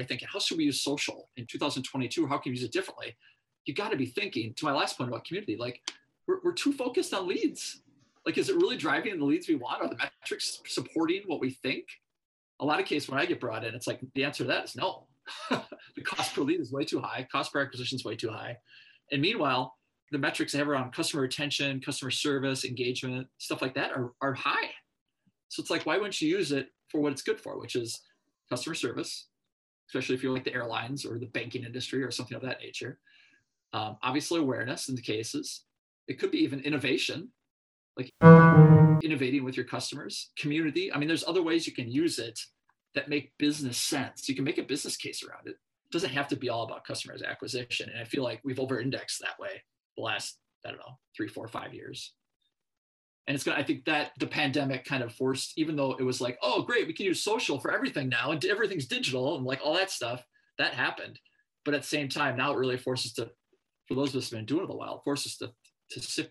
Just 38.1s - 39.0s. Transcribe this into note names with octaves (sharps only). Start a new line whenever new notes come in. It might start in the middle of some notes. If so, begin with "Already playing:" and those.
E3
D#3